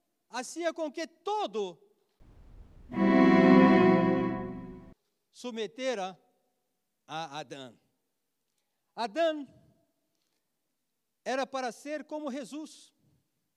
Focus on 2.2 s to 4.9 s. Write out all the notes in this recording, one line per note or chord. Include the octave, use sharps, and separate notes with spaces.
B2 F3 G3 C4 E4 F#4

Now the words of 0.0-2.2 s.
fazia com que todo